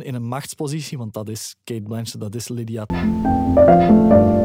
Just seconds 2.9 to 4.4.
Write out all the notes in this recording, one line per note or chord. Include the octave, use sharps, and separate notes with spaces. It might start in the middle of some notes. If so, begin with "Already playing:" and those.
Already playing: F2 F3 A5
A3
F2 G5
F2
D5
F3 F5
A3
G2 D5